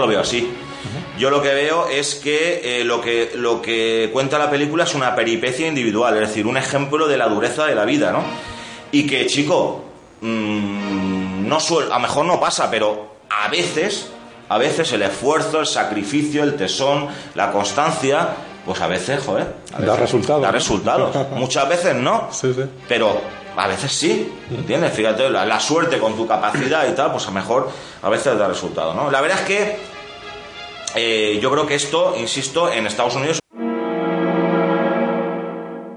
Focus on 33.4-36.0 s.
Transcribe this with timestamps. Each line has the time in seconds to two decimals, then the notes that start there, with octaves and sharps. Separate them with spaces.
33.55 F3 G3 A#3 C#4 E4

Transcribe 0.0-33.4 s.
lo veo así. Yo lo que veo es que, eh, lo que lo que cuenta la película es una peripecia individual, es decir, un ejemplo de la dureza de la vida, ¿no? Y que, chico, mm, no suel- a lo mejor no pasa, pero a veces, a veces el esfuerzo, el sacrificio, el tesón, la constancia, pues a veces, joder, a Da veces resultados. Da resultados. Muchas veces no. Sí, sí. Pero a veces sí, ¿entiendes? Fíjate, la, la suerte con tu capacidad y tal, pues a lo mejor a veces da resultado, ¿no? La verdad es que eh, yo creo que esto, insisto, en Estados Unidos